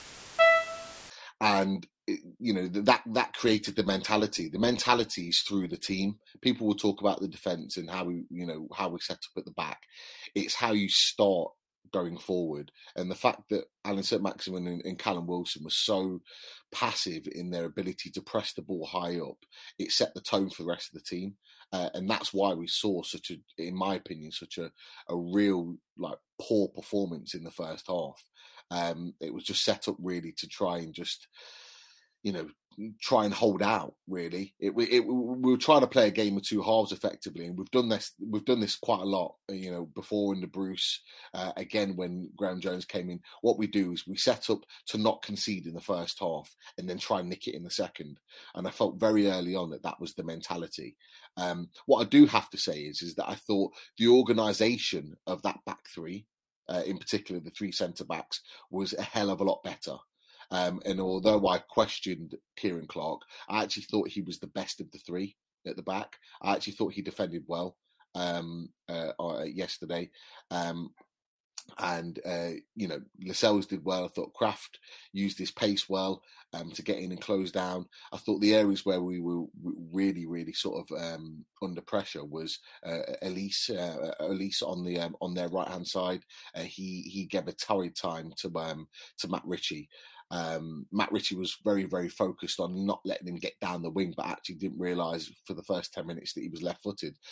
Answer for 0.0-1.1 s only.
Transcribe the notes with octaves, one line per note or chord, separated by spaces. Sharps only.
E5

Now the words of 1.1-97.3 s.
and you know that that created the mentality. The mentality is through the team. People will talk about the defense and how we, you know, how we set up at the back. It's how you start going forward, and the fact that Alan Saint-Maximin and, and Callum Wilson were so passive in their ability to press the ball high up, it set the tone for the rest of the team, uh, and that's why we saw such a, in my opinion, such a a real like poor performance in the first half. Um, it was just set up really to try and just, you know, try and hold out. Really, it, it, we were trying to play a game of two halves effectively, and we've done this. We've done this quite a lot. Uh, you know, before in the Bruce, uh, again when Graeme Jones came in, what we do is we set up to not concede in the first half, and then try and nick it in the second. And I felt very early on that that was the mentality. Um, what I do have to say is, is that I thought the organisation of that back three uh, in particular the three centre backs, was a hell of a lot better. Um, and although I questioned Ciaran Clark, I actually thought he was the best of the three at the back. I actually thought he defended well um, uh, uh yesterday. Um, and uh, you know Lascelles did well. I thought Krafth used his pace well um, to get in and close down. I thought the areas where we were really, really sort of um, under pressure was uh, Olise, uh, Olise on the um, on their right hand side. Uh, he he gave a torrid time to um, to Matt Ritchie, um, Matt Ritchie was very, very focused on not letting him get down the wing, but actually didn't realise for the first 10 minutes that he was left footed.